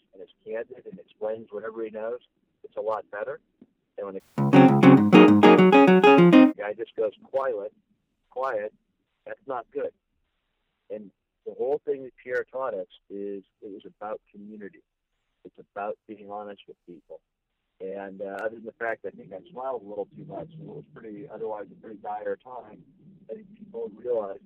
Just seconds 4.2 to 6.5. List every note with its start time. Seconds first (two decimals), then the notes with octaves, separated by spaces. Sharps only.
4.38 C#2
4.53 C#3 F#3 C4
4.68 C#2
4.83 C#3 F#3 C4
4.97 G#2
5.13 F#3 A#3 D#4 G#4
5.28 G#2
5.43 F#3 A#3 D#4 G#4
5.58 F#3
5.72 C#4 G#4
5.87 F#3
6.04 C#4 G#4
6.18 F3
6.33 C4 D#4